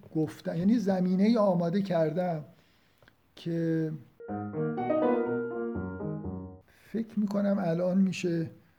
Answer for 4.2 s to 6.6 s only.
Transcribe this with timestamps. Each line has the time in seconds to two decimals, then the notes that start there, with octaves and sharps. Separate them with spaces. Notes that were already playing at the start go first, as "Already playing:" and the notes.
Already playing: A#4
4.28 G#2
4.53 D#3 A#3
4.77 B2 F#4 F#5
4.89 D#4 D#5
5.01 A#3 B3 F4 B4
5.14 A#4
5.26 B2 A#4
5.50 A#3 F4
5.75 F#2
6.00 D#3 G#3
6.24 F#2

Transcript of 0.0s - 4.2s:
گفتم یعنی زمینه ای آماده کردم که